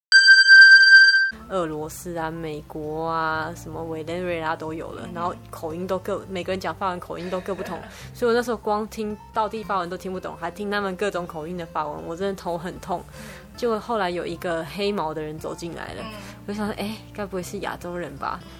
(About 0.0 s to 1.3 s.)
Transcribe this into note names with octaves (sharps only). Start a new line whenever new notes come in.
G6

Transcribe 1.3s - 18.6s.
俄罗斯啊、美国啊、什么委内瑞拉都有了，然后口音都各，每个人讲法文口音都各不同，所以我那时候光听到地法文都听不懂，还听他们各种口音的法文，我真的头很痛。就后来有一个黑毛的人走进来了，我就想说，哎，该不会是亚洲人吧？